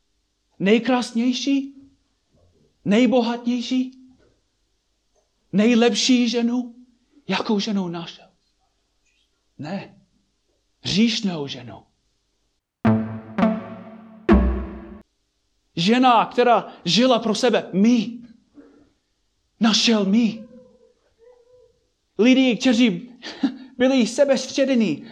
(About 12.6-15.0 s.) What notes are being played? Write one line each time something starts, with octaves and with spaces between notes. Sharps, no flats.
A2 A3
F#3 A3
B1 G3 A3 E4